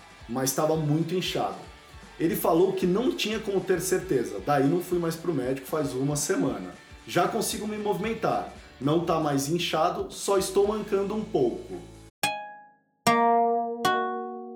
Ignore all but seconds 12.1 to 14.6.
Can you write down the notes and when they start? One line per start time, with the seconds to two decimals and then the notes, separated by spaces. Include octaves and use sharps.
12.23 G#5
13.07 A#3
13.85 F#4